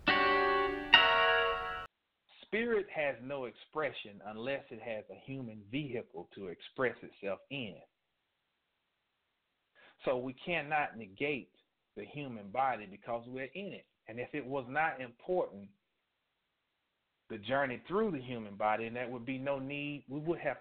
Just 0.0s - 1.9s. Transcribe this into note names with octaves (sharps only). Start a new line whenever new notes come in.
D4 F#4 G4 C#5
A#4 C#5 E5 F#5 A#5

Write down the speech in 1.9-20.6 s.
spirit has no expression unless it has a human vehicle to express itself in. So we cannot negate the human body because we're in it. And if it was not important, the journey through the human body, and there would be no need, we would have